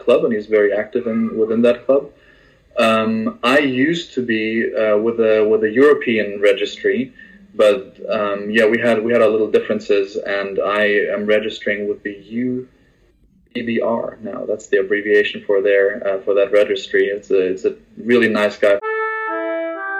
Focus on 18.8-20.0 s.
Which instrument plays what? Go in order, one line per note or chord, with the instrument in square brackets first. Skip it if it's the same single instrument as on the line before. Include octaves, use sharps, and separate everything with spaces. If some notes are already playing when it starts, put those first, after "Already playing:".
[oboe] A4
E4
G4